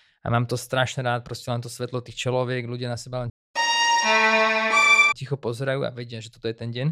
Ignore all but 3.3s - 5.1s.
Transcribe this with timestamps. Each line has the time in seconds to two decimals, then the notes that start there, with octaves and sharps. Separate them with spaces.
3.54 A#5
4.04 A3
4.70 D6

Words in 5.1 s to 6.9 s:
ticho pozerajú a vedia, že toto je ten deň.